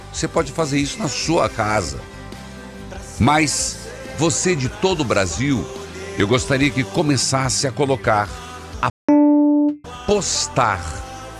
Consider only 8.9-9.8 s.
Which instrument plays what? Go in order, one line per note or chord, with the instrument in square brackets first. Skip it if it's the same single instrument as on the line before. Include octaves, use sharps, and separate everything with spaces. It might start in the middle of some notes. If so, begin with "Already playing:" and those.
[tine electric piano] D4